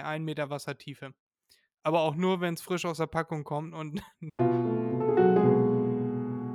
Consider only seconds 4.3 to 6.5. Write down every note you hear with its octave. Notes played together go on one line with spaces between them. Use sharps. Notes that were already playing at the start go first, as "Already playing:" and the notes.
B2 F4
A3
B2
A4
G#4
F#3 F#4
G#3 G#4
B2